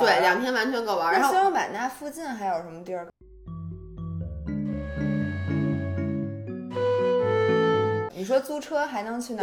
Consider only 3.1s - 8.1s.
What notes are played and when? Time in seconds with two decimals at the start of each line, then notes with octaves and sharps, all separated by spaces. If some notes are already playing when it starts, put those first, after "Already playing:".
3.21 G#1
3.46 F#2 E3
3.71 G#1
3.97 F#2 E3
4.21 D2
4.46 D3 G#3 D4
4.71 D2 C#5
4.97 D3 G#3 D4
5.22 F#2
5.48 D3 G#3 C#4 E4
5.72 F#2
5.97 D3 G#3 C#4 E4
6.23 G#2
6.47 F#3 B3 F#4
6.73 G#2 B4
6.98 F#3 B3 F#4
7.23 G#2 A4
7.48 E3 A3 C#4 F#4
7.73 G#2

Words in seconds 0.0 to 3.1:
对，两天完全够玩。然后西双版纳附近还有什么地儿？